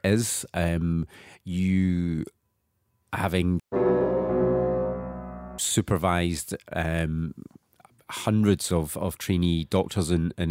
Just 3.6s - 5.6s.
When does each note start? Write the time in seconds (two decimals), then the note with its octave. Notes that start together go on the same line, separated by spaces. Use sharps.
3.72 C2 G2 B2 F#3
3.86 G2
4.00 G#2
4.14 G#2
4.29 C2 B2 F#3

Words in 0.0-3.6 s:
is. Um, you having